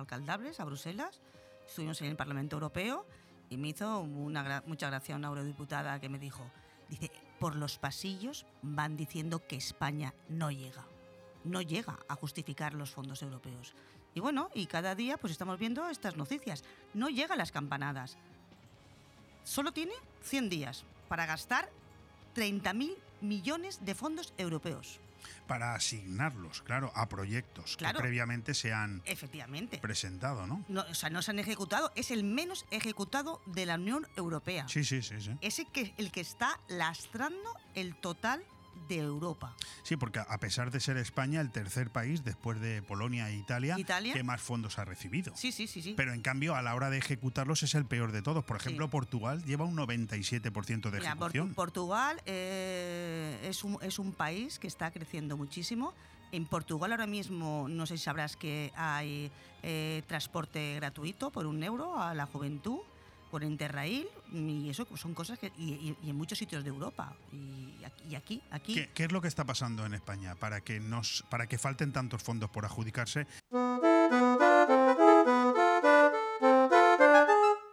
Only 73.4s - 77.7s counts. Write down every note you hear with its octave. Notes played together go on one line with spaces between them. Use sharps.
B3
E4 A4
B3 B4
D4 F4 B4
C4 A4
B4
E4 G#4
A4
B3 B4
F4 A4
D4 B4
A4
C4 A4
F4 A4 B4
D4 C5
G#5
G#4 A5
E6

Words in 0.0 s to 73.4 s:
alcaldables a Bruselas. Estuvimos en el Parlamento Europeo y me hizo una gra- mucha gracia una eurodiputada que me dijo, dice, por los pasillos van diciendo que España no llega, no llega a justificar los fondos europeos. Y bueno, y cada día pues estamos viendo estas noticias. No llegan las campanadas solo tiene 100 días para gastar 30.000 millones de fondos europeos. Para asignarlos, claro, a proyectos Claro. que previamente se han Efectivamente. presentado, ¿no? No, o sea, no se han ejecutado. Es el menos ejecutado de la Unión Europea. Sí, sí, sí, sí. Es el que, el que está lastrando el total de Europa. Sí, porque a pesar de ser España el tercer país después de Polonia e Italia, ¿Italia? que más fondos ha recibido. Sí, sí, sí, sí. Pero en cambio, a la hora de ejecutarlos es el peor de todos. Por ejemplo, Portugal lleva un 97% de Mira, ejecución. Portugal eh, es, un, es un país que está creciendo muchísimo. En Portugal ahora mismo, no sé si sabrás que hay eh, transporte gratuito por un euro a la juventud, por Interrail, y eso son cosas que... Y, y- y en muchos sitios de Europa. Y aquí, y aquí, aquí ¿Qué, qué es lo que está pasando en España para que nos, para que falten tantos fondos por adjudicarse?